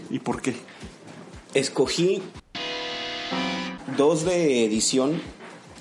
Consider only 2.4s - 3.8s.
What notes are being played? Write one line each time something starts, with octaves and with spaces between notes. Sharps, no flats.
B3 D#4 F4 G#4 B4
E2 F#3 C4 B5 D6 D#6